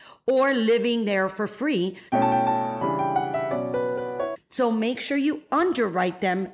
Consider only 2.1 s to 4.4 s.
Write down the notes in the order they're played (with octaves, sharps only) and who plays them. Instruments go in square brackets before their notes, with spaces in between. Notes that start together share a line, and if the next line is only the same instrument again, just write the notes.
[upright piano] B2 A3 C#4 E4 G5
A5
G5
A5
C#3 E3 G3 D4 B5
G5
F#5
E5
B2 F#3 C#4 D5
B4
B4
E4 C#5